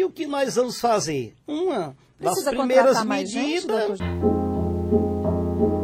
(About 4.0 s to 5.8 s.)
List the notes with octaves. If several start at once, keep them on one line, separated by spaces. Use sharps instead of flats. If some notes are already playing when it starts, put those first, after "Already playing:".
Already playing: F2
D#3 G#3 C4
F2
D#3 G#3 C4
F2
D#3 G#3 C4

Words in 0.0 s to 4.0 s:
o que nós vamos fazer? Uma Precisa das primeiras medidas.